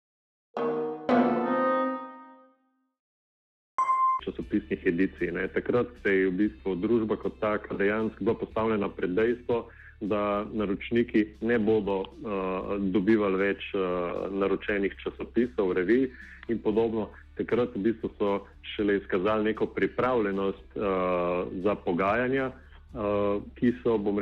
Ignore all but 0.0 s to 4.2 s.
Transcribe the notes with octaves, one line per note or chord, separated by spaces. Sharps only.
D#3 B3 A#4
D2 F3 A#3 B3 A4
C4 D#4
C6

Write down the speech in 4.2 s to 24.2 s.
časopisnih edicij. Ne. Takrat se je v bistvu družba kot taka dejansko postavljena pred dejstvo, da naročniki ne bodo uh, dobivali več uh, naročenih časopisov, revij in podobno. Takrat v bistvu so šele izkazali neko pripravljenost uh, za pogajanja, uh, ki so, bom